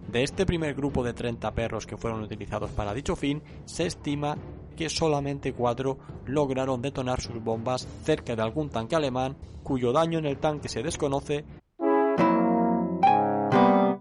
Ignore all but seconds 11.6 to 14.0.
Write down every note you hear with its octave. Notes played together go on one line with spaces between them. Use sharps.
C#4 E4 G#4
F2 F#3 A#3 E4
G#2 C#3 G5 G#5
C3 G3 A#3 B3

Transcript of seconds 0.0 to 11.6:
De este primer grupo de 30 perros que fueron utilizados para dicho fin, se estima que solamente cuatro lograron detonar sus bombas cerca de algún tanque alemán, cuyo daño en el tanque se desconoce,